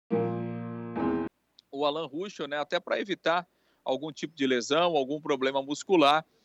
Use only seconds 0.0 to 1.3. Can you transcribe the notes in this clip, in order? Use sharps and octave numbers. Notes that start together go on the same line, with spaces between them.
A#2 F3 A#3
E2 E3 G#3 C4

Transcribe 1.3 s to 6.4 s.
o Alan Ruschel, né, até para evitar algum tipo de lesão, algum problema muscular,